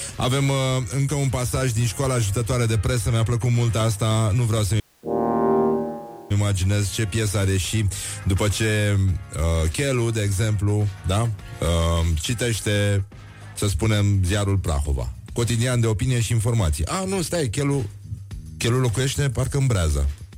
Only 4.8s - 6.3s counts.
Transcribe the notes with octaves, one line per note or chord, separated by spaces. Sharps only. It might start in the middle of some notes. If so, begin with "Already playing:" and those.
A1 D#2 A#2 G4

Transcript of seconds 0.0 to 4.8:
Avem uh, încă un pasaj din școala ajutătoare de presă Mi-a plăcut mult asta Nu vreau să-mi